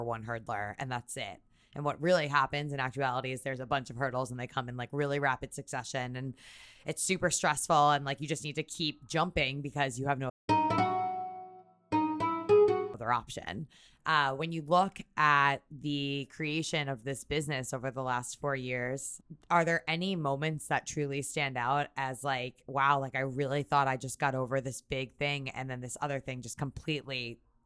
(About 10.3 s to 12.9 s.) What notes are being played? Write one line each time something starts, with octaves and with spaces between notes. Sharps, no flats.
D#4
E4
F#4
D#4
E4
G#4
F#4